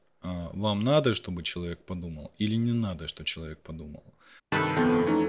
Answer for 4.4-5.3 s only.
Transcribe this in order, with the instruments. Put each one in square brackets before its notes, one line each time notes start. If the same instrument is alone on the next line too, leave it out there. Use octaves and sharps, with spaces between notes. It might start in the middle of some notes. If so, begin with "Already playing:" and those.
[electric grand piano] G2 C3 D#3 [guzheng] A4 B4 A5
[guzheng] F2 [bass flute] B3
[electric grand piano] E3 A3 C#4 [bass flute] D#4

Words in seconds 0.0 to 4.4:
Э, вам надо, чтобы человек подумал, или не надо, что человек подумал.